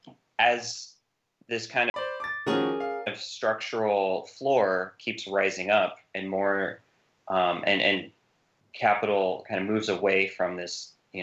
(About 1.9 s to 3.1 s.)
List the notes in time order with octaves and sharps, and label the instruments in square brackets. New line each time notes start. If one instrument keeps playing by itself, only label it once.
[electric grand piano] C5 D5 B5
D6 A6
[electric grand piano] D#3 F3 F#4 [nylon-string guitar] C#4 G#4 A#4
[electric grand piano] F5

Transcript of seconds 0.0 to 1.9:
as this kind